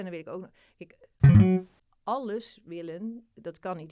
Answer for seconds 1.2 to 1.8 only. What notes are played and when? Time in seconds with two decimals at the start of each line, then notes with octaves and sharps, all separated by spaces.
1.24 C#3
1.29 F3
1.34 G#2
1.39 F#3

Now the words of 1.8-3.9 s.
alles willen, dat kan niet.